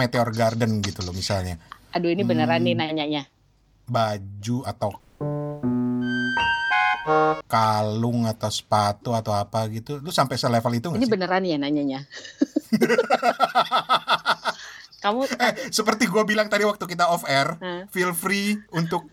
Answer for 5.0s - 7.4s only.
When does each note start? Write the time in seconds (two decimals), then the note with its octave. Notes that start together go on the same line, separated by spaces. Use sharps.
5.21 D3
5.63 B2
6.05 G6
6.37 A#5 E7 F7
6.71 F#5 G#5 C6
7.06 D#3 C#5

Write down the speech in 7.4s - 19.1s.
kalung atau sepatu atau apa gitu lu sampai selevel itu nggak ini sih? beneran ya nanyanya kamu eh, seperti gue bilang tadi waktu kita off air hmm. feel free untuk